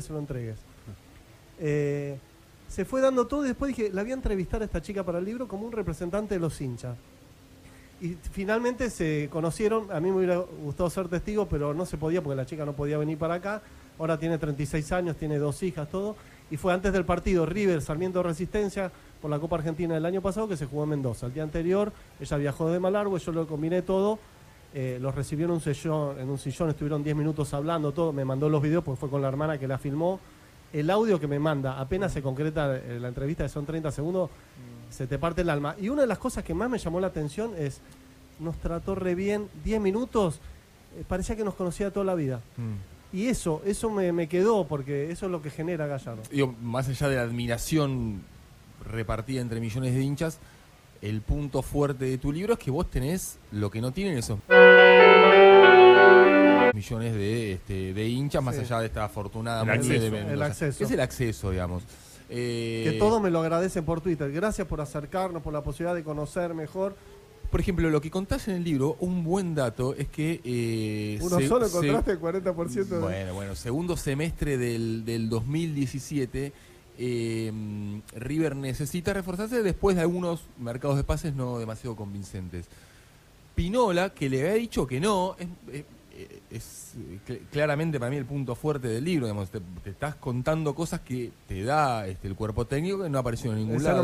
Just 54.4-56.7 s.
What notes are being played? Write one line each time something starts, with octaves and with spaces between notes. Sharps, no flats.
F#3 B4
F#3
G3 A4
G3
G4
B2
F#4
B2
G3 F#4
G3
D4
B2
B3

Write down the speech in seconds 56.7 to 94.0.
millones de, este, de hinchas, más allá de esta afortunada El acceso. de Mendoza. El acceso. que Es el acceso, digamos. Eh, Que todo me lo agradecen por Twitter. Gracias por acercarnos, por la posibilidad de conocer mejor. Por ejemplo, lo que contás en el libro, un buen dato es que... eh, Uno se- solo encontraste el 40% de... Bueno, bueno, segundo semestre del, del 2017, eh, River necesita reforzarse después de algunos mercados de pases no demasiado convincentes. Pinola, que le había dicho que no, es, es- es, eh, cl- claramente para mí el punto fuerte del libro. Digamos, te, te estás contando cosas que te da este, el cuerpo técnico que no apareció en ningún Esa lado.